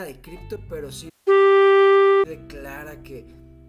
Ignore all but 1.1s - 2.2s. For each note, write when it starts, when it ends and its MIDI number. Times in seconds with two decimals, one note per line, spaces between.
1.27 2.22 67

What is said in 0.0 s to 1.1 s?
de cripto, pero sí